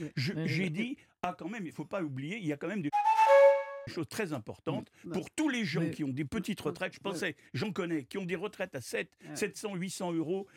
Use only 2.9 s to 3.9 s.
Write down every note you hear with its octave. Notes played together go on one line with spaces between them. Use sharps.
G#5
A5
A5
C#5